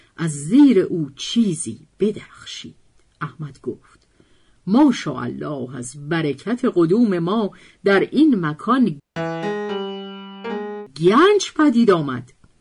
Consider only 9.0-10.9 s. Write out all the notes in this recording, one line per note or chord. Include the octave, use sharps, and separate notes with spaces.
E3
G#3
G3
A#3
G#3